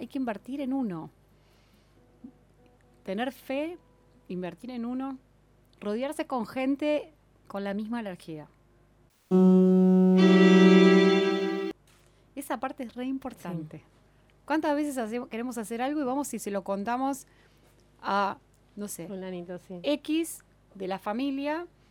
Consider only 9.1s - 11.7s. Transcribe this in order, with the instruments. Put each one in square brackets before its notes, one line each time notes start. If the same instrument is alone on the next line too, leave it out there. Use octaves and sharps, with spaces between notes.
[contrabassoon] F#3
[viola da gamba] G3 E4 G4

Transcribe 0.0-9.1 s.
Hay que invertir en uno. Tener fe, invertir en uno, rodearse con gente con la misma energía.